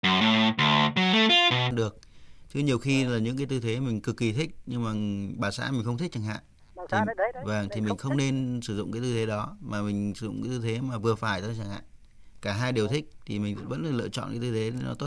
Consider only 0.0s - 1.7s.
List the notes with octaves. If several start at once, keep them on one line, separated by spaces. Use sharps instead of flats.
F#2
A2
D2
F#3
A3
F4
B2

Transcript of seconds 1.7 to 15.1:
được chứ nhiều khi là những cái tư thế mình cực kỳ thích nhưng mà bà xã mình không thích chẳng hạn. Thì, đấy, đấy, vâng đấy, thì mình không, không nên sử dụng cái tư thế đó mà mình sử dụng cái tư thế mà vừa phải thôi chẳng hạn. Cả hai đều thích thì mình vẫn là lựa chọn cái tư thế nó tốt